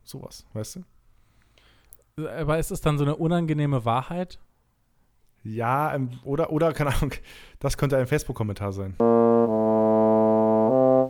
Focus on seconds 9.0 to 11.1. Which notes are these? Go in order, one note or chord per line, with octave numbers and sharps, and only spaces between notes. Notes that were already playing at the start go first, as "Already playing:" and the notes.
Already playing: A#2
A2
C3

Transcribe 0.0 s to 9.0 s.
Sowas, weißt du? Aber ist es dann so eine unangenehme Wahrheit? Ja, ähm, oder, oder, keine Ahnung, das könnte ein Facebook-Kommentar sein.